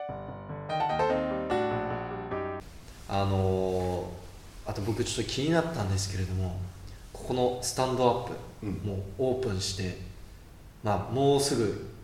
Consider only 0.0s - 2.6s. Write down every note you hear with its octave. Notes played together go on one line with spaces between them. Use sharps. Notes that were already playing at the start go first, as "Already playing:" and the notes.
Already playing: D5 F#5
G1
G1
D3
D#3 D#5 G5
F#5 A5
D#2 D#5 G5
A4 C5
D#2 C4 D#4
G3
A2 D4 F#4
A#1
A#1
G3
F#2 D#4 G4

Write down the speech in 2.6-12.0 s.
あのーあと僕ちょっと気になったんですけれどもここのスタンドアップ、うん。もうオープンしてまあもうすぐ